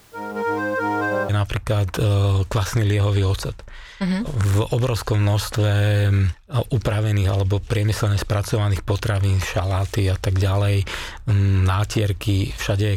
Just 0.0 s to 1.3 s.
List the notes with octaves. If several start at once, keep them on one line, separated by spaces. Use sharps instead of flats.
G#2 A#4
A#4
G#2
C5
G#2 A#4
C5
G3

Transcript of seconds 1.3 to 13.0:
napríklad e, kvasný liehový ocet. Uh-huh. V obrovskom množstve e, upravených alebo priemyselne spracovaných potravín, šaláty a tak ďalej, nátierky, všade